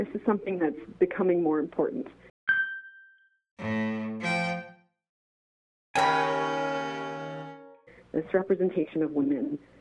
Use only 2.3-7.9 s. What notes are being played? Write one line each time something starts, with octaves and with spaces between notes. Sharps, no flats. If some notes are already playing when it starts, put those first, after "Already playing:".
G6
A2
F3 G5
D#2 C#3 C#4 A#4 C#5 G5 G#5 B5